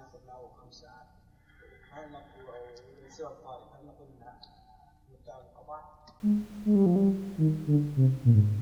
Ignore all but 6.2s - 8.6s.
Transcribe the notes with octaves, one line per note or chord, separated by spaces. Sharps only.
G#3
G#3
G3
F3
G3
D#3
D3
C3
A#2
G#2